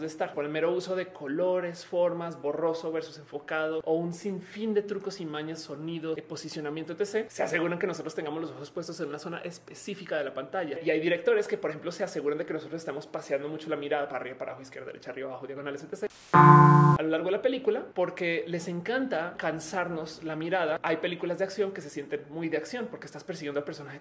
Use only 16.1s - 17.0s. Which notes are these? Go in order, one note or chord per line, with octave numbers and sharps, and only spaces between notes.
D3 F3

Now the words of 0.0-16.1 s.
de estar. Por el mero uso de colores, formas, borroso versus enfocado o un sinfín de trucos y mañas, sonido, posicionamiento, etc. Se aseguran que nosotros tengamos los ojos puestos en una zona específica de la pantalla. Y hay directores que, por ejemplo, se aseguran de que nosotros estamos paseando mucho la mirada para arriba, para abajo, izquierda, derecha, arriba, abajo, diagonales, etc.